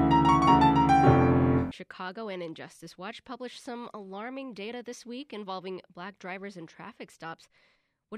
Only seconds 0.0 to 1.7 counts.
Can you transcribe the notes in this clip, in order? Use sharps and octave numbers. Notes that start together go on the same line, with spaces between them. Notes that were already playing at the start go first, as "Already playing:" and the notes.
Already playing: D2 C#3 E3
A#5
A#5
C#6
C#6
D2 C#3 E3 A#5
A5
A#5
G5
F1 F2 D3 F3 C#4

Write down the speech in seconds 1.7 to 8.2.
Chicago and Injustice Watch published some alarming data this week involving black drivers and traffic stops. What